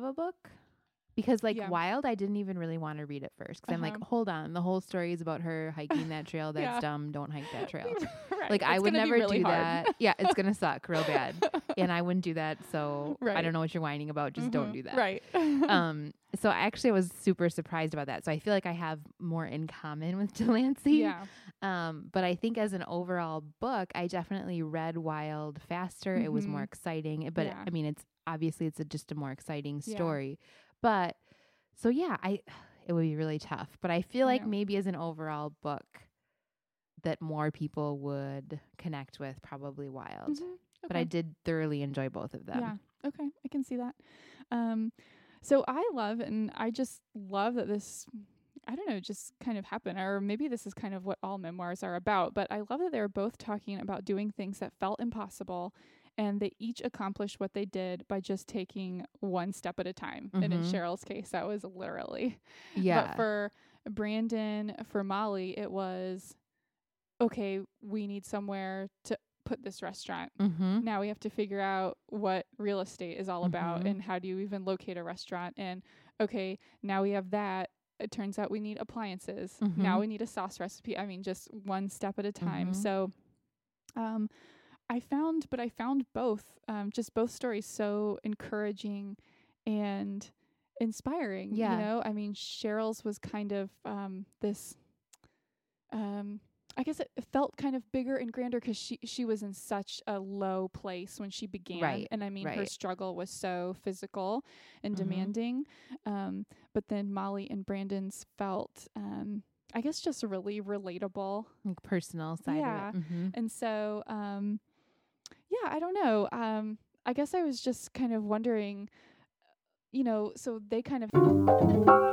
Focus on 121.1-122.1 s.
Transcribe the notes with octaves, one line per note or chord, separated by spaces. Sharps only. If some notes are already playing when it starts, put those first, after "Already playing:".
D3 D#3 F4 F#4
G2
A4 C5 D#5 F#5 G5
F2 G#2 E3
G#3 A3
G4 C5 G5 C#6 E6 F6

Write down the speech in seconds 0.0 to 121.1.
a book. Because like Yeah. Wild, I didn't even really want to read it first. Because I'm like, Uh-huh. hold on, the whole story is about her hiking that trail. That's Yeah. dumb. Don't hike that trail. Right. Like I would never really do hard. that. Yeah, it's gonna suck real bad, and I wouldn't do that. So I don't know what you're whining about. Just don't Mhm. do that. Right. Um. So I actually was super surprised about that. So I feel like I have more in common with Delancey. yeah. Um, but I think as an overall book, I definitely read Wild faster. It was more Mhm. exciting. But Yeah. I mean, it's obviously it's a, just a more exciting Yeah. But so yeah, I it would be really tough. But I feel I like know. maybe as an overall book that more people would connect with probably Wild. Mhm. But I did thoroughly enjoy both of them. Yeah. Okay. I can see that. Um, so I love, and I just love that this, I don't know, just kind of happened, or maybe this is kind of what all memoirs are about, but I love that they were both talking about doing things that felt impossible. And they each accomplished what they did by just taking one step at a time. And in Mhm. Cheryl's case, that was literally. Yeah. But for Brandon, for Molly, it was okay, we need somewhere to put this restaurant mm-hmm. now we have to figure out what real estate is all about Mhm. and how do you even locate a restaurant and okay now we have that it turns out we need appliances now Mhm. we need a sauce recipe i mean just one step at a time Mhm. so um i found but i found both um just both stories so encouraging and inspiring Yeah. you know i mean cheryl's was kind of um this um I guess it felt kind of bigger and grander because she she was in such a low place when she began, Right, and I mean her struggle was so physical and Mhm. demanding. Um, but then Molly and Brandon's felt, um, I guess, just really relatable, like personal side Yeah. of it. Mm-hmm. and so um, yeah, I don't know. Um, I guess I was just kind of wondering. You know, so they kind of